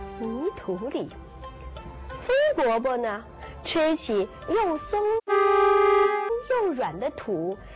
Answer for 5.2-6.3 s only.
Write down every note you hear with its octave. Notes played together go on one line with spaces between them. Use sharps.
G4 G#4